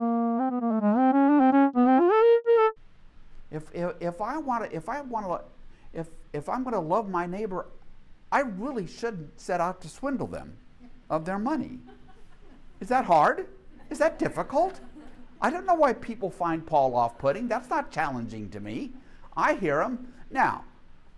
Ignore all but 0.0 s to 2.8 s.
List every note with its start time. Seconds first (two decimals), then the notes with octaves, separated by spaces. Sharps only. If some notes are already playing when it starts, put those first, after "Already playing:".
Already playing: A#3
0.39 C4
0.50 B3
0.61 A#3
0.71 A3
0.81 G#3
0.98 C4
1.13 C#4
1.29 D4
1.40 C4
1.53 C#4
1.76 B3
1.87 C4
2.00 F4
2.12 A4
2.23 A#4
2.47 A#4
2.59 A4